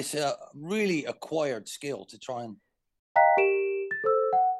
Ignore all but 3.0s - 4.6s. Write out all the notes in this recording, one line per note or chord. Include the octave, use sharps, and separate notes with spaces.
D#5 F5 G5 A#5 F#6 B6
G4 A#4 D7 E7
A6
A4 C5 E6
F#5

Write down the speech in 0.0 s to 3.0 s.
It's a really acquired skill to try and